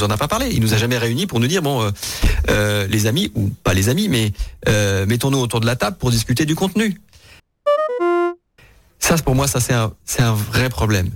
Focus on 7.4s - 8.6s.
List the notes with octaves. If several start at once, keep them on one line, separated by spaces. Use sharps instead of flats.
D5
D#5
B4
F4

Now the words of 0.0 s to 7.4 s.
en a pas parlé. Il nous a jamais réunis pour nous dire bon, les amis ou pas les amis, mais mettons-nous autour de la table pour discuter du contenu.